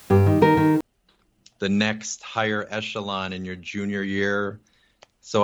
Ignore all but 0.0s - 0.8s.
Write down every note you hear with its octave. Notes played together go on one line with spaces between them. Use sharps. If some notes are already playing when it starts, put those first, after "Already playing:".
G2 G4
D#3
D#3 A#4
D#3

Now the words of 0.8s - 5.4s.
the next higher echelon in your junior year. So